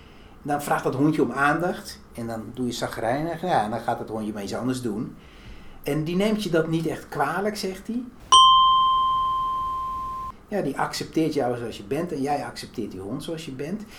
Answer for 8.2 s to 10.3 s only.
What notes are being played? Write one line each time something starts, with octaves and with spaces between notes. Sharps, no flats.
C6 G7